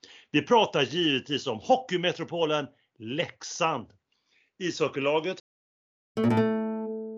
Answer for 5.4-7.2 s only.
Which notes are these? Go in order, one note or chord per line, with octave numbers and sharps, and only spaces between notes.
A3
A#2
A2
A3